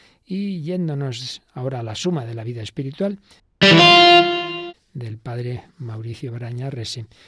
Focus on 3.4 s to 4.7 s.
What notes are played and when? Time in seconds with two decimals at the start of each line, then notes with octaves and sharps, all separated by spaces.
3.63 G3
3.71 E3
3.79 F4